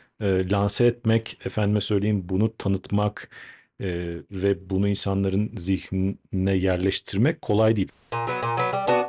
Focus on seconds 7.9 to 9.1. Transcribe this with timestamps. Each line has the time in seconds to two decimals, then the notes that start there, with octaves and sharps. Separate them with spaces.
8.12 A#2
8.27 F#3 B3
8.43 A#2
8.57 F#3 B3
8.73 G3
8.87 B3 D4 F#4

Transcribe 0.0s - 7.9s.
e, lanse etmek, efendime söyleyeyim bunu tanıtmak e, ve bunu insanların zihnine yerleştirmek kolay değil.